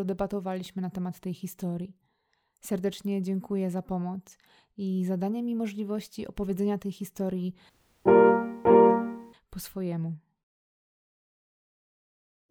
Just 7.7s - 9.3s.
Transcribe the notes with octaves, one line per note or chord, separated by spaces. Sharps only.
G3 A#3 F4 A#4
G3 A#3 F4 A#4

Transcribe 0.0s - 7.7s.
debatowaliśmy na temat tej historii. Serdecznie dziękuję za pomoc i za danie mi możliwości opowiedzenia tej historii